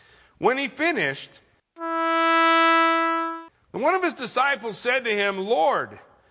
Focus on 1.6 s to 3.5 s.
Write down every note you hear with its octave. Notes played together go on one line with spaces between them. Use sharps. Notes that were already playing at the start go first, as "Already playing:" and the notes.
E4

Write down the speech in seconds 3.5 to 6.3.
one of his disciples said to him, Lord,